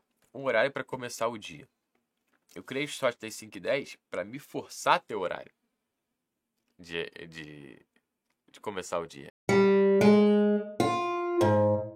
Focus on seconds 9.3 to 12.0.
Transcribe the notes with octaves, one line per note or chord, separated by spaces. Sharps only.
G3
G#3
F4
G#2